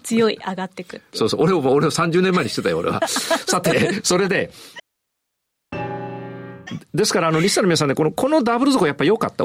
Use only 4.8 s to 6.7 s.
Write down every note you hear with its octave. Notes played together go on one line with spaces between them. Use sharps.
F#2 B2 E3 G4 D5 E7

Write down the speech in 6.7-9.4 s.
ですから、あの、リスターの皆さんね、この、このダブル底やっぱ良かった。